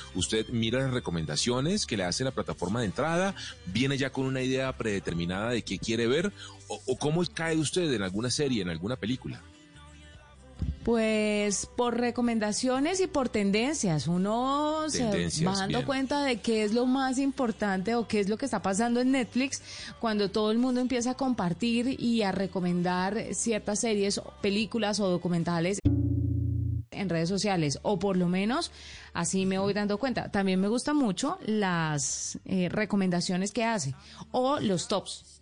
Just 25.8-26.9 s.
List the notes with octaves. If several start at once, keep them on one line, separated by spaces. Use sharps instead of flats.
F2 A#2 C#4 D4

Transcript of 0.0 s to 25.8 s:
¿Usted mira las recomendaciones que le hace la plataforma de entrada? ¿Viene ya con una idea predeterminada de qué quiere ver? ¿O, o cómo cae usted en alguna serie, en alguna película? Pues por recomendaciones y por tendencias. Uno se va dando cuenta de qué es lo más importante o qué es lo que está pasando en Netflix cuando todo el mundo empieza a compartir y a recomendar ciertas series, películas o documentales